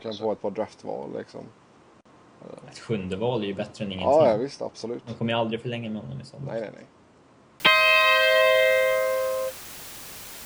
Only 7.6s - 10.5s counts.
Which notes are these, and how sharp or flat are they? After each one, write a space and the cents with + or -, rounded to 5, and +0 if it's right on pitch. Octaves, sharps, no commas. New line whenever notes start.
C5 +0 D#5 +30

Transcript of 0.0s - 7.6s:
kan få ett par draftval liksom. Ett sjunde val är ju bättre än ingenting. Ja, ja visst, absolut. De kommer ju aldrig förlänga med honom i sommar. Nej, nej, nej.